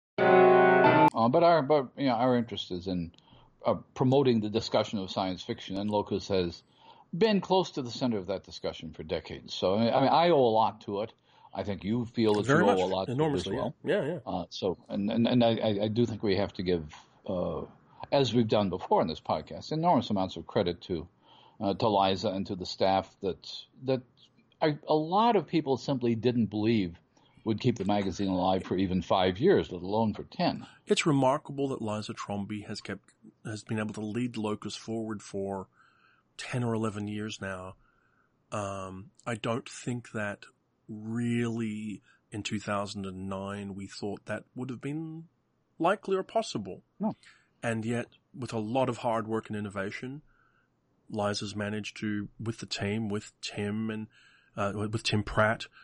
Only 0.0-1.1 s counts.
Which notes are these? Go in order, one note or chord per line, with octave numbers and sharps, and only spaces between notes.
C3 F#3 G#3
D#3 A5